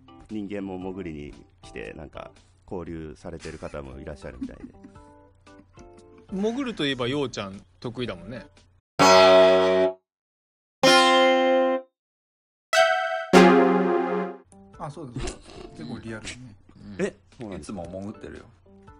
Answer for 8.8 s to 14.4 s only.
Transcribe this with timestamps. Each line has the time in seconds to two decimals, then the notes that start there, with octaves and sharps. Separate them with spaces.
8.99 F#2 C#4
10.83 C4 F4
12.73 E5 F#5 G6
13.33 F#3 C4 F4 G4 G#4